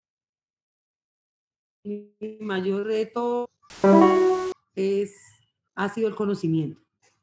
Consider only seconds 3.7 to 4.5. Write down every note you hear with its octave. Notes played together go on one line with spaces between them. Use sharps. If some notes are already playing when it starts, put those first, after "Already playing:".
G3
E4
F#4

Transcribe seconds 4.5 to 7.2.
es, ha sido el conocimiento.